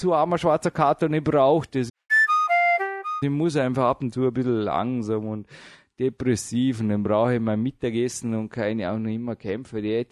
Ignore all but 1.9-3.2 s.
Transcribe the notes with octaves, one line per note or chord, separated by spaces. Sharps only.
A6
D#6
F5
G4
D#6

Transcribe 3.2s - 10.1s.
Ich muss einfach ab und zu ein bisschen langsam und depressiv und dann brauche ich mein Mittagessen und keine Ahnung immer Kämpferdiät.